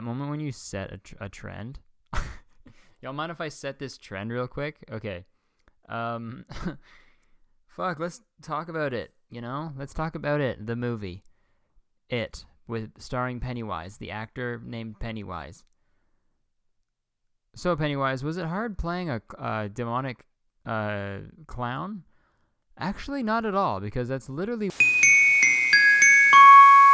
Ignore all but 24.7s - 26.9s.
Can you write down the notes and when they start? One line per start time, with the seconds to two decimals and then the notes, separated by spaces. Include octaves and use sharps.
24.80 D#7
25.03 C#7
25.43 C7
25.73 G#6
26.02 C#7
26.33 C#6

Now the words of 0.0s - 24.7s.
moment when you set a, tr- a trend. Y'all mind if I set this trend real quick? Okay. Um, fuck, let's talk about it, you know? Let's talk about it, the movie. It, with starring Pennywise, the actor named Pennywise. So Pennywise, was it hard playing a, a demonic uh, clown? Actually, not at all, because that's literally